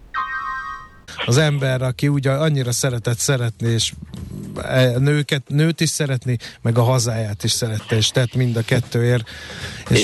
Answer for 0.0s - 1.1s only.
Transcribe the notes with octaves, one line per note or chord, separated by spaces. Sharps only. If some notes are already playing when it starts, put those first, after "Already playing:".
C6 C#6 D#6 E6 G6 A#6